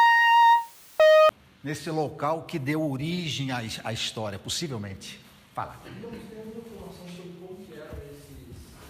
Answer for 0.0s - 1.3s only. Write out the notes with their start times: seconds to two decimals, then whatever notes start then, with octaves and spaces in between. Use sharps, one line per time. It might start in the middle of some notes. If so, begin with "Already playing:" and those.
Already playing: A#5
1.00 D#5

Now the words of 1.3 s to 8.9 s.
nesse local que deu origem à, à história, possivelmente. Fala. Não temos informação sobre como eram esses,